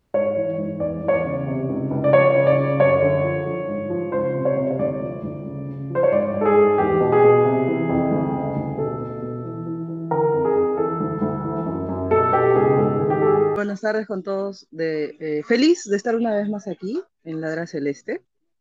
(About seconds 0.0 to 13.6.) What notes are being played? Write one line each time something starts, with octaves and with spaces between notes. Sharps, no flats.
G#2 C#5
E3
G#2
E2 D5
E2
C#5
D5
C#3
C3
C#2
C#2
D5
F3 C#5
C#3
D5
C#3
F#2 C#5
D3
F3
F3
G#2
F3
C#2 C5
C3
C#5
C3
C#5
D2 D5
F3
D2
C#3
C#3
F3
C5
C#5
G#2 D5
G#2
A4
G#4
G#2
E2 G4
B2
G#4
B2
C3
E3
F2
D2
C#3
D2
B2 A4
B2
B2
E3
E3
E3
D3 A#4
F2
G#4
F2
E3 A4
D2
D2
E3
F#2
F#2
B2 A4
B2 G4
C#2 G#4
G#2 A4
G#4
D#3
G4
G#2 A4
G#4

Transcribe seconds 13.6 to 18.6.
Buenas tardes con todos. De, eh, feliz de estar una vez más aquí en Ladra Celeste.